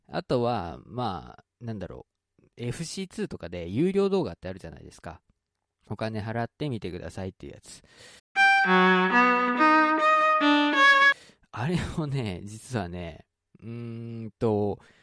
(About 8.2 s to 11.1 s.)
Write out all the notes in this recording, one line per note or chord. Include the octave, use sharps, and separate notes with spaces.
G5
F#3
B3
D#4
D#5
D4
C#5